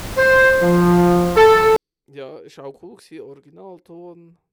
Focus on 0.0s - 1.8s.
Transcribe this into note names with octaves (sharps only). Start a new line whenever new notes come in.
C5
F3
A4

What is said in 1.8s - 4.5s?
ja, ist auch cool gewesen, Originalton.